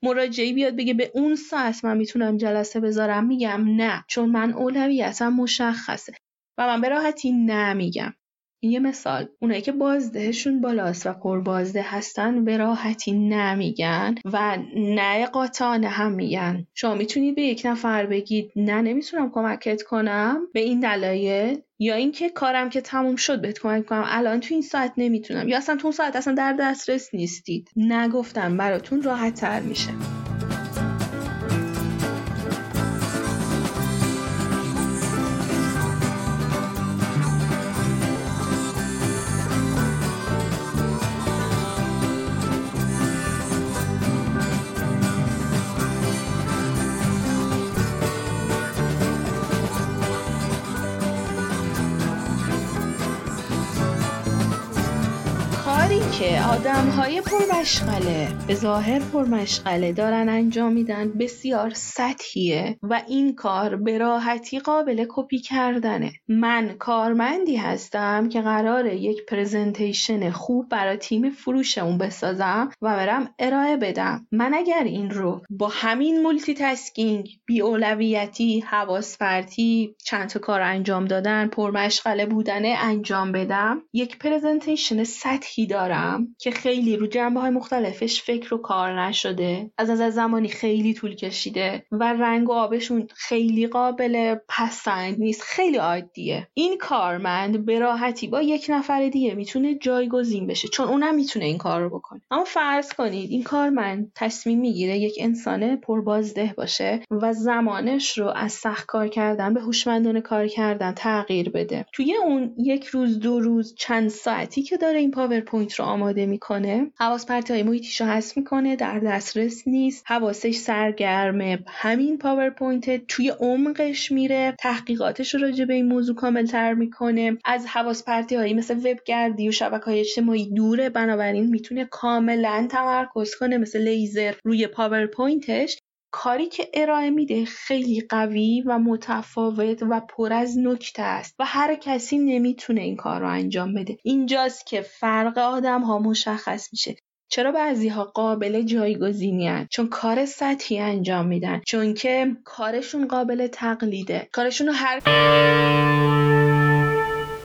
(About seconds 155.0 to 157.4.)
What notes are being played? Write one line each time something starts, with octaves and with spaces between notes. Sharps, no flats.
D3 A#4 D5
A4